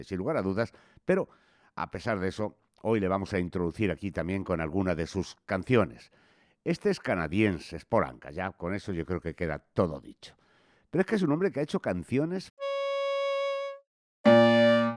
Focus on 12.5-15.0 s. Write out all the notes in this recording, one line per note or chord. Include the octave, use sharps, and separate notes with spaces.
C#5
A#2 D5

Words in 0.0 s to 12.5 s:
sin lugar a dudas, pero a pesar de eso, hoy le vamos a introducir aquí también con alguna de sus canciones. Este es canadiense, es Polanca, ya con eso yo creo que queda todo dicho. Pero es que es un hombre que ha hecho canciones